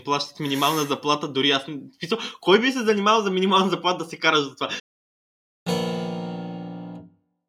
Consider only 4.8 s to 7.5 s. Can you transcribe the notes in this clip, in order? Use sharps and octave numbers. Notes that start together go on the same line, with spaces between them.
A#1 D#3 B3 A#4 F#5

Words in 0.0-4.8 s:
плащат минимална заплата, дори аз... Мисля, кой би се занимавал за минимална заплата да се кара за това?